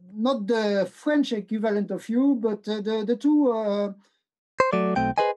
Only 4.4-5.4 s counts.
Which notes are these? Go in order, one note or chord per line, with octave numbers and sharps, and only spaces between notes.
C5
F#3 A3 D5
B1 A3 C4 G5
G#4 B4 C5 D#5 G#5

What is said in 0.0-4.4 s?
not the French equivalent of you, but uh, the the two uh,